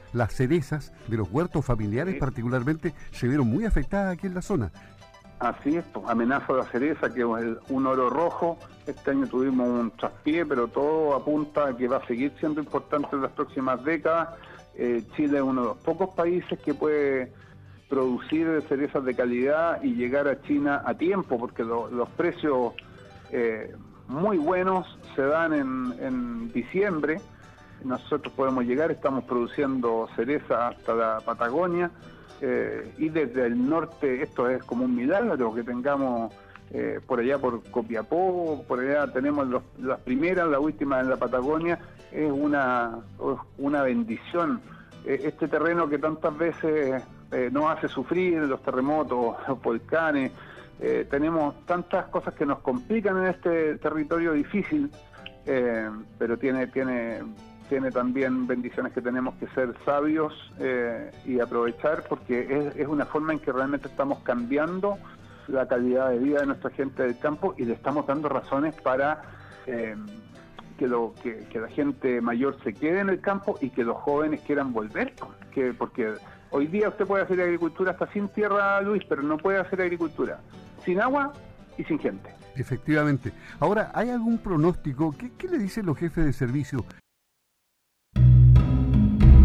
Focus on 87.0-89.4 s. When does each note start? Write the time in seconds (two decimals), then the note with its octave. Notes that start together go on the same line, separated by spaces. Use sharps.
88.16 B1
88.56 E2 C3
88.94 G#1
89.20 D#1 C2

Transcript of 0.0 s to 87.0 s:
las cerezas de los huertos familiares particularmente se vieron muy afectadas aquí en la zona. Así es, pues, amenaza la cereza, que es un oro rojo. Este año tuvimos un traspié, pero todo apunta a que va a seguir siendo importante en las próximas décadas. Eh, Chile es uno de los pocos países que puede producir cerezas de calidad y llegar a China a tiempo, porque los precios eh, muy buenos se dan en, en diciembre. Nosotros podemos llegar, estamos produciendo cereza hasta la Patagonia eh, y desde el norte esto es como un milagro que tengamos eh, por allá por Copiapó, por allá tenemos las primeras, la última en la Patagonia, es una, una bendición. Eh, este terreno que tantas veces nos hace sufrir, los terremotos, los volcanes, tenemos tantas cosas que nos complican en este territorio difícil, pero tiene, tiene tiene también bendiciones que tenemos que ser sabios eh, y aprovechar porque es, una forma en que realmente estamos cambiando la calidad de vida de nuestra gente del campo y le estamos dando razones para eh, que, lo, que, la gente mayor se quede en el campo y que los jóvenes quieran volver. Que, porque hoy día usted puede hacer agricultura hasta sin tierra, Luis, pero no puede hacer agricultura sin agua y sin gente. Efectivamente. Ahora, ¿hay algún pronóstico? ¿Qué, le dicen los jefes de servicio?